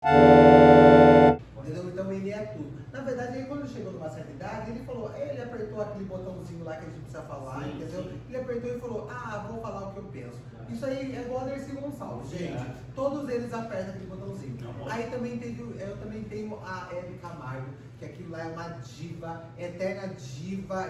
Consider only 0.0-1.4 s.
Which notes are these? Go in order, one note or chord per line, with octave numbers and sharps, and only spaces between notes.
E2 D3 F5 F#5 A5